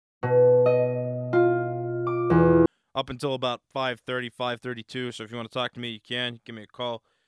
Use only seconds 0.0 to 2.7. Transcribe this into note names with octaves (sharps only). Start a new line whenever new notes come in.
B2
D#5
F4
D6
E2